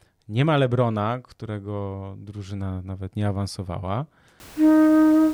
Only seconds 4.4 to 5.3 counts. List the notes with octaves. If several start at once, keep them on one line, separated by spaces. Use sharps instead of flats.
D#4